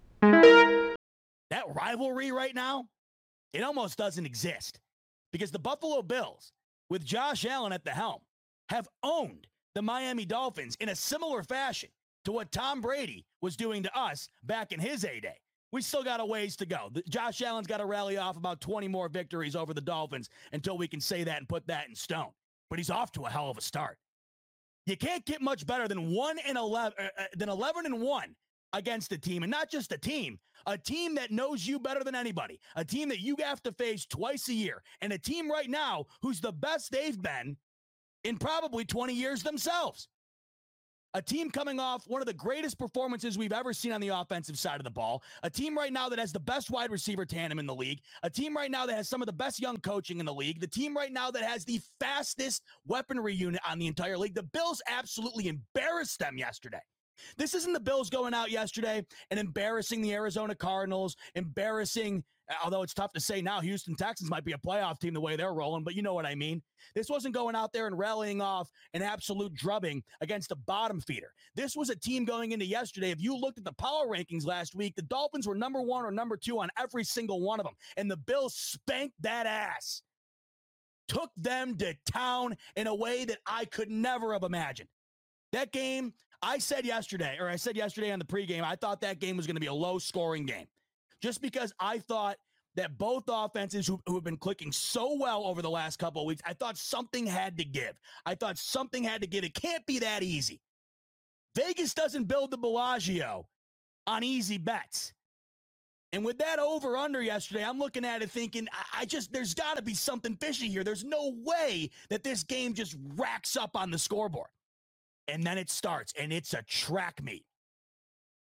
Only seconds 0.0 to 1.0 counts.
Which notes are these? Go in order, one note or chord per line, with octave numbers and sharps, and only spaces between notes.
G#3
E4
A#4